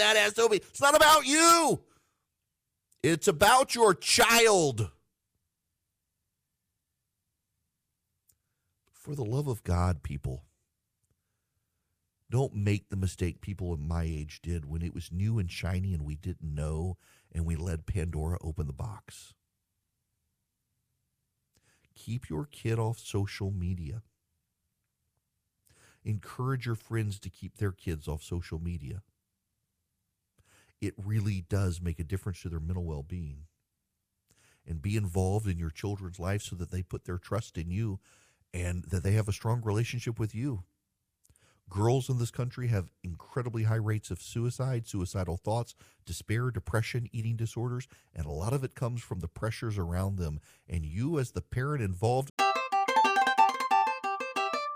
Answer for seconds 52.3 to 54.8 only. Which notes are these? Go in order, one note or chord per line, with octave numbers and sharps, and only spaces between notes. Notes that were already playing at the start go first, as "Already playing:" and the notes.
G4 E5
C5
G4
C5 C6
A5
G4 G5
G5
C5
G5
G4 A5
C6
C5
C6
G4 A5
C5
G4
C5
G4 E5
D5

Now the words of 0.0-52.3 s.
that SOB? It's not about you, it's about your child. For the love of God, people, don't make the mistake people of my age did when it was new and shiny and we didn't know, and we let Pandora open the box. Keep your kid off social media. Encourage your friends to keep their kids off social media. It really does make a difference to their mental well being. And be involved in your children's life so that they put their trust in you and that they have a strong relationship with you. Girls in this country have incredibly high rates of suicide, suicidal thoughts, despair, depression, eating disorders, and a lot of it comes from the pressures around them. And you, as the parent involved